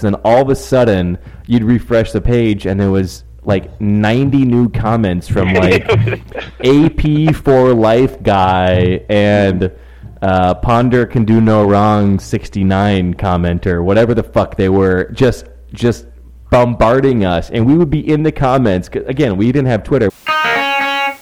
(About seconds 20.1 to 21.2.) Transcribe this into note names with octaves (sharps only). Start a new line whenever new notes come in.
D#4
A#3
C#4
C#4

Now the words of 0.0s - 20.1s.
And then all of a sudden, you'd refresh the page, and there was like 90 new comments from like AP for Life guy and uh, Ponder can do no wrong 69 commenter, whatever the fuck they were, just just bombarding us, and we would be in the comments Again, we didn't have Twitter.